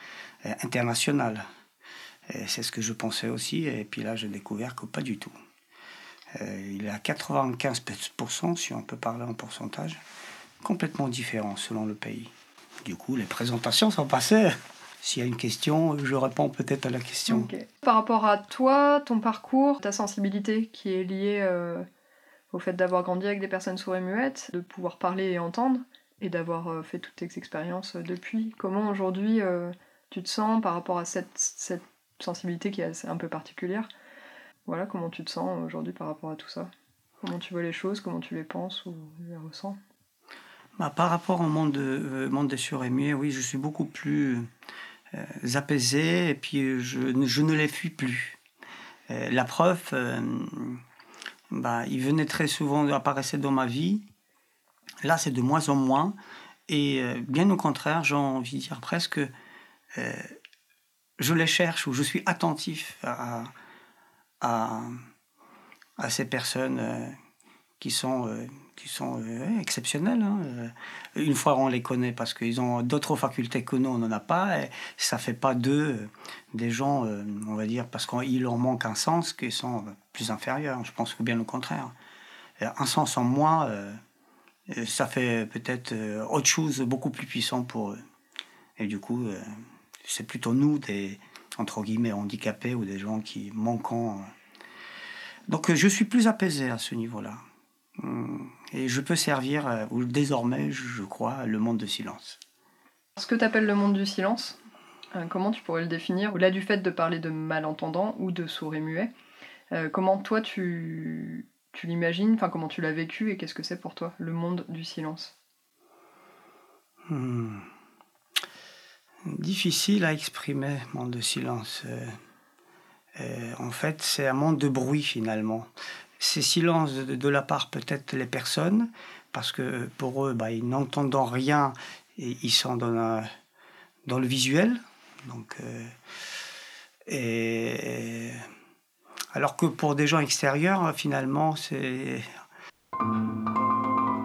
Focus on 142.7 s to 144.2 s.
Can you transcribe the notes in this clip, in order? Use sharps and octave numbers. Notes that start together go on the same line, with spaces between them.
C6
A2 D6
A2
D6
C4 C6
D6
C4 C6
D6
B5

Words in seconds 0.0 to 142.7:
international. C'est ce que je pensais aussi, et puis là, j'ai découvert que pas du tout. Il est à 95%, si on peut parler en pourcentage, complètement différent selon le pays. Du coup, les présentations sont passées. S'il y a une question, je réponds peut-être à la question. Par rapport à toi, ton parcours, ta sensibilité qui est liée euh, au fait d'avoir grandi avec des personnes sourdes et muettes, de pouvoir parler et entendre, et d'avoir euh, fait toutes tes expériences euh, depuis, comment aujourd'hui tu te sens par rapport à cette, cette sensibilité qui est un peu particulière? Voilà, comment tu te sens aujourd'hui par rapport à tout ça? Comment tu vois les choses, comment tu les penses ou les ressens? Bah, par rapport au monde, de, euh, monde des sourds et muets, oui, je suis beaucoup plus euh, apaisé et puis je, je ne les fuis plus. Euh, la preuve, euh, bah, il venait très souvent, apparaissait dans ma vie. Là, c'est de moins en moins. Et bien au contraire, j'ai envie de dire presque, je les cherche ou je suis attentif à, à, ces personnes qui sont, qui sont euh, exceptionnelles. hein. Euh, Une fois, on les connaît parce qu'ils ont d'autres facultés que nous, on n'en a pas. Et ça fait pas d'eux euh, des gens, on va dire, parce qu'il leur manque un sens, qui sont plus inférieurs. Je pense que bien au contraire. Un sens en moins, euh, ça fait peut-être autre chose beaucoup plus puissant pour eux. Et du coup, c'est plutôt nous, des entre guillemets handicapés ou des gens qui manquons. euh. Donc je suis plus apaisé à ce niveau-là. Hum, Et je peux servir, euh, ou désormais, je crois, le monde de silence. Ce que tu appelles le monde du silence, euh, comment tu pourrais le définir? Au-delà du fait de parler de malentendants ou de sourds et muets, euh, comment toi tu, tu l'imagines? Enfin, comment tu l'as vécu et qu'est-ce que c'est pour toi, le monde du silence? Hmm. Difficile à exprimer, monde de silence. Euh, en fait, c'est un monde de bruit finalement. C'est silence de, la part peut-être les personnes, parce que pour eux, bah, ils n'entendent rien et ils sont dans, dans le visuel. Donc, euh, alors que pour des gens extérieurs, finalement, c'est